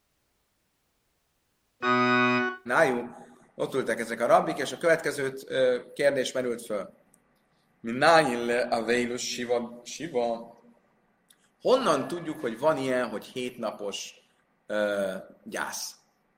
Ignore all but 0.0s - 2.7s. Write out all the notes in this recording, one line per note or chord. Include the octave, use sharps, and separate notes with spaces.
B2 F#4 D#6